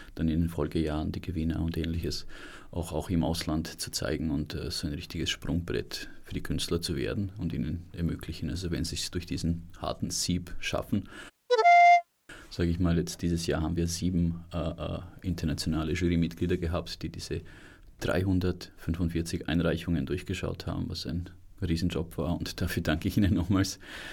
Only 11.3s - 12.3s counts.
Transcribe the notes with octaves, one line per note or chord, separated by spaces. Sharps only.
B4
A4
F5